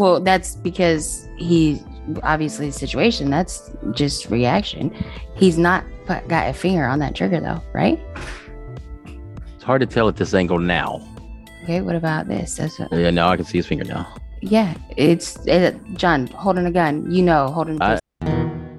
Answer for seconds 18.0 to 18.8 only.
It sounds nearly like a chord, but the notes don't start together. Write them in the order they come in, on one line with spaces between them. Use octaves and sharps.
E2 D#3 B2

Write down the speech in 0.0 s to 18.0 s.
Well, that's because he obviously the situation. That's just reaction. He's not put, got a finger on that trigger though, right? It's hard to tell at this angle now. Okay. What about this? That's what, Yeah, now I can see his finger now. yeah. It's it, John holding a gun. You know, holding I.